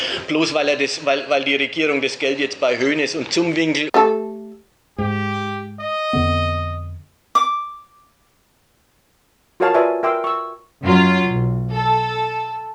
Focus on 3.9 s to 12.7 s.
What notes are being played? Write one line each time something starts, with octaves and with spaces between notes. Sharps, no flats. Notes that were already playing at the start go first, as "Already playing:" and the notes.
A3 G4 A4
G#2 G4
D#5
F2 D3 B3
D6
F4 F#4 A#4 C#5 F5 A5
F4 B4 D5 E5 G#5 D#6
A#4 E5 G5 C6 D6 E6
C#6 E6
F#2 F#3 F4
B1
A4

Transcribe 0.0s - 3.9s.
bloß weil, er das, weil, weil die Regierung das Geld jetzt bei Höhnes und Zumwinkel